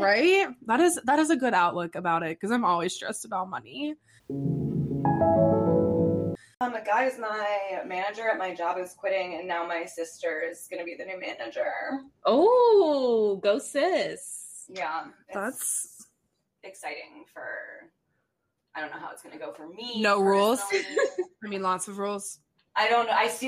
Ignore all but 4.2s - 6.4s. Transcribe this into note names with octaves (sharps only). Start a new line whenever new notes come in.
C#3
E1
D2
E1
C#3
A1 G#5
G#2 E5
A1 C#5
F#3 A4
A1 B4
G#2
A1
F#3